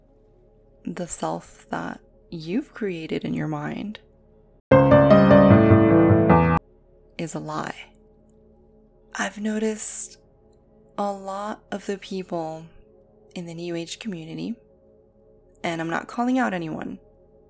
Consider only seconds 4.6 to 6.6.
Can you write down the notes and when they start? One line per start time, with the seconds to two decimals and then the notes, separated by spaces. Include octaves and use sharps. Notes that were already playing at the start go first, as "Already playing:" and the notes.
4.71 C#2 C5
4.91 C#2 D5
5.10 G3 D#5
5.30 C#2 D5
5.50 A2
5.70 A2
5.90 E3
6.09 A2
6.30 E2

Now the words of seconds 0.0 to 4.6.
The self that you've created in your mind